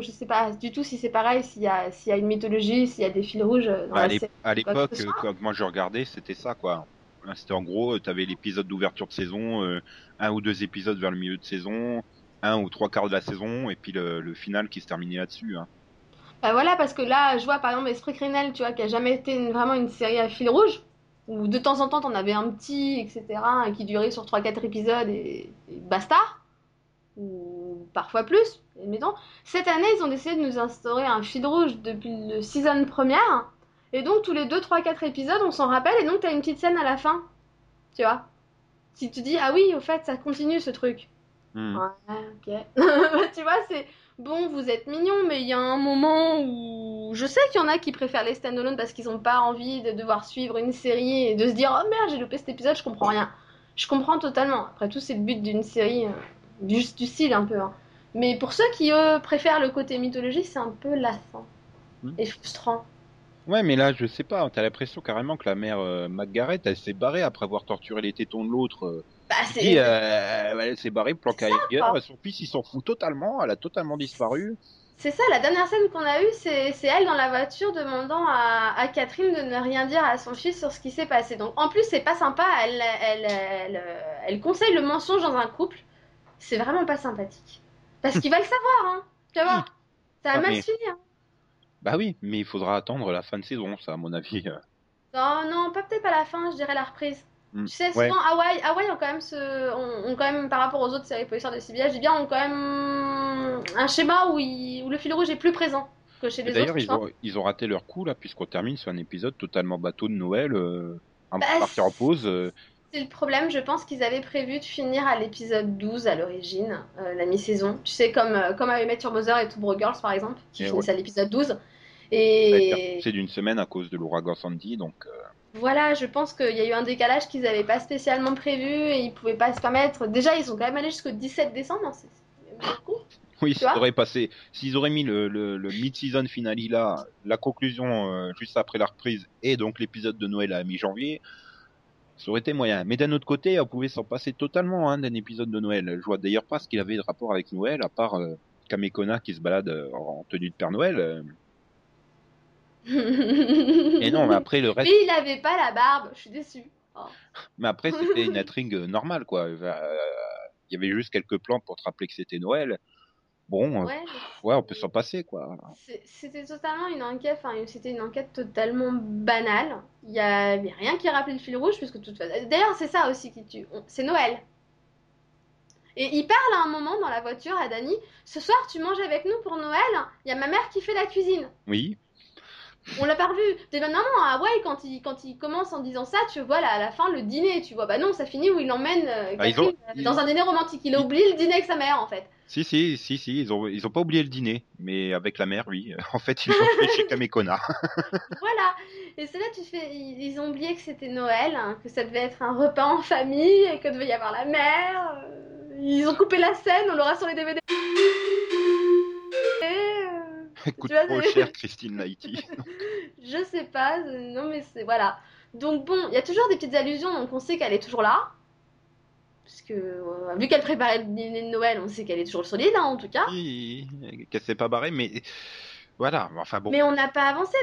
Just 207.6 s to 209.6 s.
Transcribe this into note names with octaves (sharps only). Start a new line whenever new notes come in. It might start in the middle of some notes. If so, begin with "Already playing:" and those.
F4
G4
G#4
F4
C5
A#4